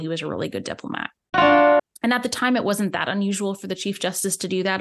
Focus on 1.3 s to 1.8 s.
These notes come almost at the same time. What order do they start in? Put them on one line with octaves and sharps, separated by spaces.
F#4 F4 D4